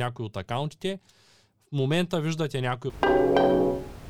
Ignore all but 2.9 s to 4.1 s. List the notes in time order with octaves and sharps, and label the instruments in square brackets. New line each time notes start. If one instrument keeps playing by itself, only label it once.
[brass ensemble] B1 C#3 [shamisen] G4
[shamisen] G5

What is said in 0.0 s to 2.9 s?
някои от акаунтите. Момента виждате някои